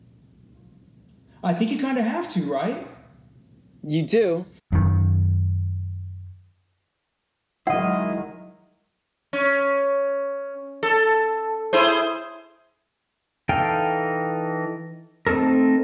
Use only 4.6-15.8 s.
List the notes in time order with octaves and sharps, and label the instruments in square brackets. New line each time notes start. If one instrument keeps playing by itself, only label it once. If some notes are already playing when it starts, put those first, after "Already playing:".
[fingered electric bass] F#2 D#3
[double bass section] D#3 F#3 G#3 [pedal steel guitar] E4 D#5 [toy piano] F#5
[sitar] C#4
A4
E4 G#4 C5
[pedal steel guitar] E3 D#4 A4 F5 G5
A3 C4 D#4 A4 A#4